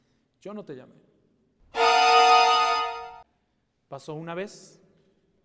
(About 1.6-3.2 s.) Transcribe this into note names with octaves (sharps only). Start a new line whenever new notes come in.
A#4 F5 F#5 A5 D#6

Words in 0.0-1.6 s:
Yo no te llamé.